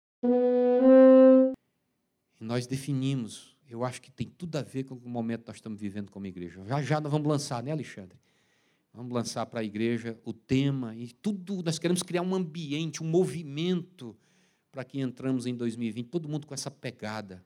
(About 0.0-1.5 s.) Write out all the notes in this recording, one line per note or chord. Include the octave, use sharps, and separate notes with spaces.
B3
C4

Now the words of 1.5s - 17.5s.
E nós definimos, eu acho que tem tudo a ver com o momento que nós estamos vivendo como igreja. Já já nós vamos lançar, né, Alexandre? Vamos lançar para a igreja o tema e tudo, nós queremos criar um ambiente, um movimento para que entramos em 2020, todo mundo com essa pegada.